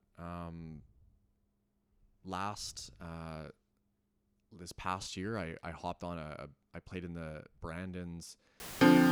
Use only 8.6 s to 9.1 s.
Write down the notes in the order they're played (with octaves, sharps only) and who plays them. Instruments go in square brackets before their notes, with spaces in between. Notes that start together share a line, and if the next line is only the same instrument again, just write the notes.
[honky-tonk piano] D3 F3 [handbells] C4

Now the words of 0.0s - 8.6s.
Um, last uh, this past year, I, I hopped on a, I played in the Brandon's